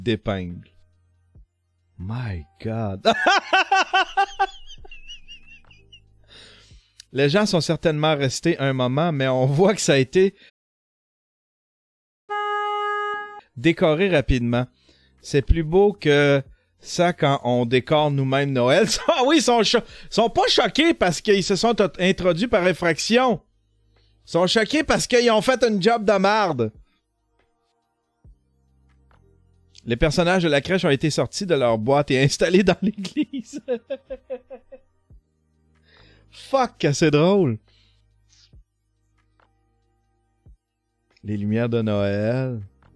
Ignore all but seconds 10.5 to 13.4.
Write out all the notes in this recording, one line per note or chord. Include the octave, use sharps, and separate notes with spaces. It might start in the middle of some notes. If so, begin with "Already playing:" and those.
G#4